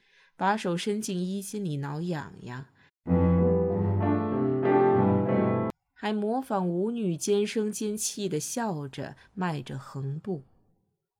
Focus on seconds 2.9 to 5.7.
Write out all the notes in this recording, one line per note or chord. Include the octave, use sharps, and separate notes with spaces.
F2 E3
G3 B3
E2 G2 F3
A3 D4 F4
C3
F3 A3 D4 G4
G2 B2 E3
G2 B2 A3 C4 E4